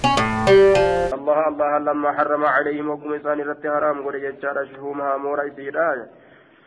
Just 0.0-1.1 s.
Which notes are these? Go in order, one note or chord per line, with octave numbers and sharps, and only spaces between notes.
C#4
A2
G3
F3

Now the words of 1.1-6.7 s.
الله الله لما حرم عليهم وقم إسان رت حرام قل ججار شهومها مورا إسيرا